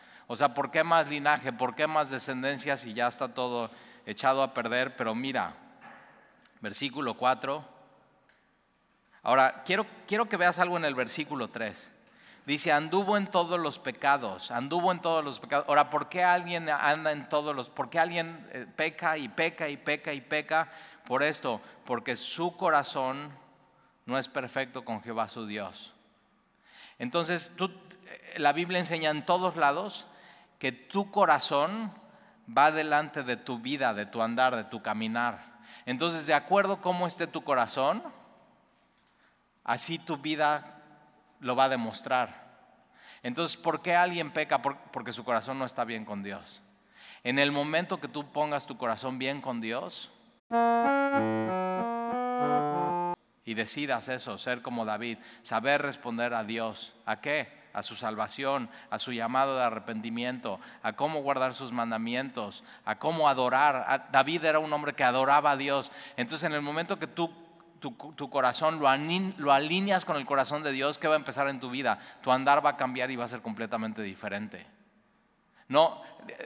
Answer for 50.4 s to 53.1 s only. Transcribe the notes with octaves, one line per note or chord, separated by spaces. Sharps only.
A#3
C#4
A2
F#3
A#3
B3
D3
F3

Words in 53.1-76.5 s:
y decidas eso, ser como David, saber responder a Dios, ¿a qué? A su salvación, a su llamado de arrepentimiento, a cómo guardar sus mandamientos, a cómo adorar. David era un hombre que adoraba a Dios. Entonces, en el momento que tú tu, corazón, lo, alineas con el corazón de Dios, ¿qué va a empezar en tu vida? Tu andar va a cambiar y va a ser completamente diferente. No,